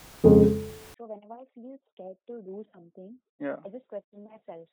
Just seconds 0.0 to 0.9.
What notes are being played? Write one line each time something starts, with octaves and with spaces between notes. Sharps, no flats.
F2 C#3 G#3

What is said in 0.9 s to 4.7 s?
So whenever I feel scared to do something, Yeah, I just question myself.